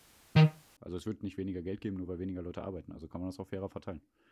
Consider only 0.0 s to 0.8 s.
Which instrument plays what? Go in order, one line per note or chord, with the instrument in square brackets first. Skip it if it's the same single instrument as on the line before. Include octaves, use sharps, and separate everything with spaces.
[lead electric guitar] D#3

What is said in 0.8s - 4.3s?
Also es wird nicht weniger Geld geben, nur weil weniger Leute arbeiten. Also kann man das auch fairer verteilen.